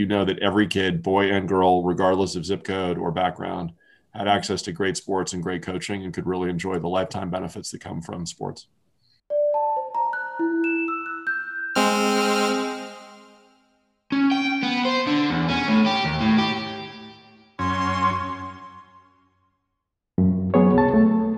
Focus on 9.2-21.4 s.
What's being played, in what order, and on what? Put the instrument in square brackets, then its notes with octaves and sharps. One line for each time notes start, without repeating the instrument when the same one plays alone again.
[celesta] D5
A5
C5
A#5
F#6
E4
E7
E6
F#6
G6
[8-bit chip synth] G#3 C4 F6
[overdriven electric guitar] C#4
G5
B3
C5
D3
E2
C#4
A2
G4
D#2
A2
G4
[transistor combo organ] F#2 C#4 [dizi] C6
[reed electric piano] F#2
F#3 B3 G#4 C#5
C2 A5
A3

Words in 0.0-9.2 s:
you know that every kid, boy and girl, regardless of zip code or background, had access to great sports and great coaching and could really enjoy the lifetime benefits that come from sports.